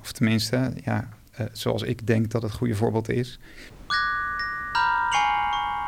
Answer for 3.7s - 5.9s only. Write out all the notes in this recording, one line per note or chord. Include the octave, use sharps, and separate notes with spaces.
D6 F#6 G#6 A#6
A#6
A#5 B5 F6 G6
G#5 C#6 C7 C#7 F7 F#7
C#6